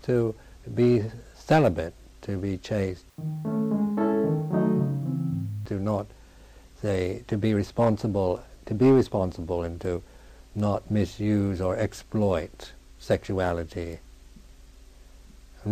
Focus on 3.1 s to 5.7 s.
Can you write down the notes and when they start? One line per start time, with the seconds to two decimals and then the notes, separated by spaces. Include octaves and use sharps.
3.18 D#3
3.45 A3 C#4
3.71 G#3
3.97 C#4 E4 A4
4.24 D#3
4.51 F#3 A3 D#4
4.76 C#3
5.03 E3 C4
5.29 G#2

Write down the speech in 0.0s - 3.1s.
to be celibate to be chaste,